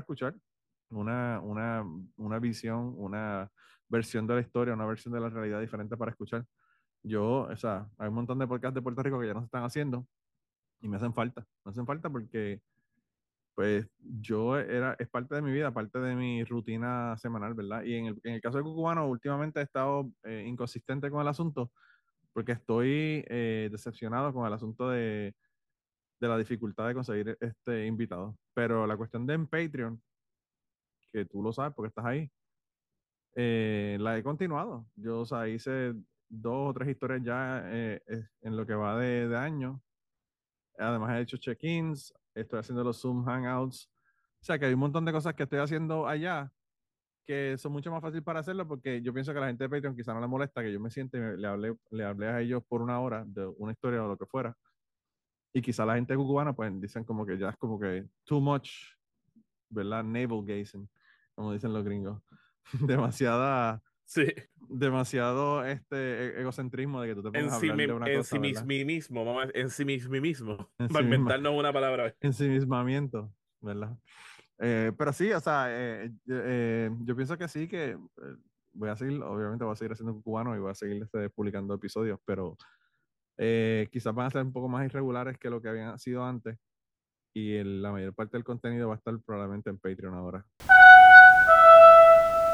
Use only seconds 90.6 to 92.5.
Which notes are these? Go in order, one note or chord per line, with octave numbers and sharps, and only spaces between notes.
F#5
E5